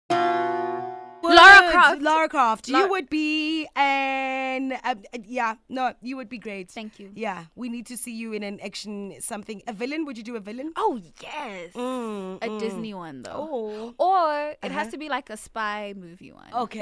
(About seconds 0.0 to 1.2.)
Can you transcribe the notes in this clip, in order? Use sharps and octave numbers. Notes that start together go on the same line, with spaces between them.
B2 F4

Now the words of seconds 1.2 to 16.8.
would Lara Croft. Lara Croft. You would be an uh, yeah. No, you would be great. Thank you. Yeah, we need to see you in an action something. A villain? Would you do a villain? Oh yes, Mm, a Disney one though. Oh. Or it Uh-huh. has to be like a spy movie one. Okay.